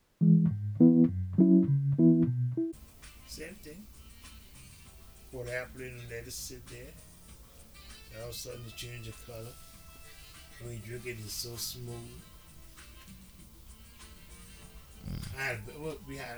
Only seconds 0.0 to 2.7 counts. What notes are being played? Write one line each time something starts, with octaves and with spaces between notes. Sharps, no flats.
E3 G#3
G#2
E3 B3 E4
F#2
F#3 C#4 E4
C#3
E3 B3 E4
B2
E4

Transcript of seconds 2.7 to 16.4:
Same thing. Pour the apple in and let it sit there. And all of a sudden it change the color. When you drink it, it's so smooth. I had what we had.